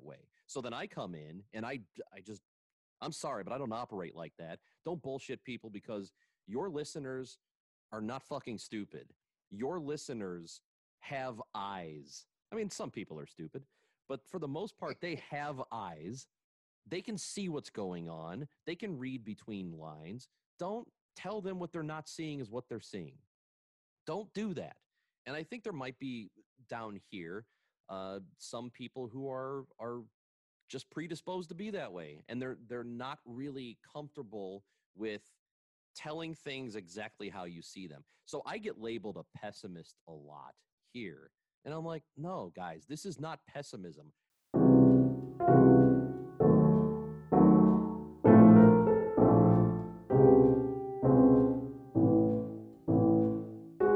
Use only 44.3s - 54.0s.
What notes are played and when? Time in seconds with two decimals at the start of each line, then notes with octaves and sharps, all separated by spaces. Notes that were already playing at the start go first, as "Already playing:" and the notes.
44.54 C#2 C3 E3 G3 F#4
45.40 F4
45.47 C#2 C3 E3 G3 F#4
46.40 D#2 D#3 F#3 A3 A4
47.32 D#2 D#3 F#3 A3
48.24 A#1 A2 F3 A3 A4
48.56 A#4
48.87 A4
49.17 A#1 A2 F3 A3
50.10 C#2 B2 G#3 C4 G4
51.03 C#2 B2 G#3 C4
51.95 A1 A2 E3
52.88 A1 A2 E3
53.80 G#3 F#4